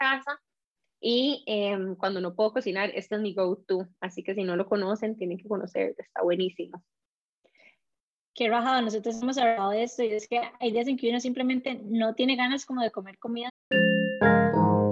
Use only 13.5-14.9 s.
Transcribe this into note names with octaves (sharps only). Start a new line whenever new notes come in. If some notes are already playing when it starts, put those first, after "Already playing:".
F3 G#3 C#4 C5 A6 F7
G2 C#3 F3 G#3 A#4 F5 G#6 A#6
G#2 E3 F3 A#4 A#5